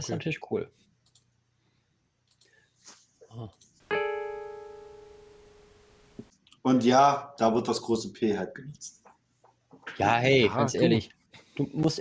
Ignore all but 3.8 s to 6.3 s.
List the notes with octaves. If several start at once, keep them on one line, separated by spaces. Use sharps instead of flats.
G#4 A4 D5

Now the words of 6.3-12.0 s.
Und ja, da wird das große P halt genutzt. Ja, hey, Ja, ganz du. ehrlich, du musst